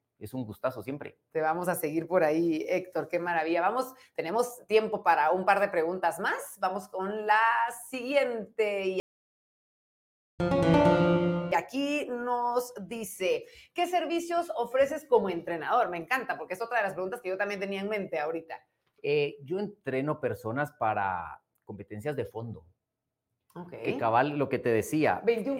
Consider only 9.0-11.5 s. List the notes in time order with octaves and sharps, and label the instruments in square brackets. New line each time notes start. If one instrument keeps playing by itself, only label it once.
[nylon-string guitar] F3
C#4
E3
D4
F3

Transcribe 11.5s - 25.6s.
aquí nos dice, ¿qué servicios ofreces como entrenador? Me encanta porque es otra de las preguntas que yo también tenía en mente ahorita. Eh, yo entreno personas para competencias de fondo. Okay. Que cabal, lo que te decía, 21